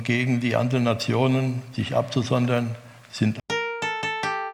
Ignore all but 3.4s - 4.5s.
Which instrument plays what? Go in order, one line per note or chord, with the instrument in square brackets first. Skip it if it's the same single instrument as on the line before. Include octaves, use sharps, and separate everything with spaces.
[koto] A#4
A4
A4
G4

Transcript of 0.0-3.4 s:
gegen die anderen Nationen sich abzusondern, sind